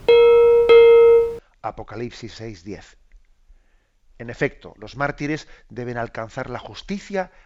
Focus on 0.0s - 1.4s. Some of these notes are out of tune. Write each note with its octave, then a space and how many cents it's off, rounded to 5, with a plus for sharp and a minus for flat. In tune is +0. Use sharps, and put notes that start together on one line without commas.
A#4 +15
A#4 -5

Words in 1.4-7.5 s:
Apocalipsis 6:10. En efecto, los mártires deben alcanzar la justicia